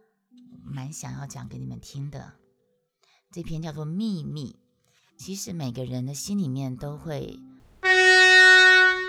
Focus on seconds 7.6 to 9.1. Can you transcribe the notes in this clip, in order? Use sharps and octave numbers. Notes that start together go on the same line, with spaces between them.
F#4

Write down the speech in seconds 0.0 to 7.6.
蛮想要讲给你们听的，这篇叫做《秘密》。其实每个人的心里面都会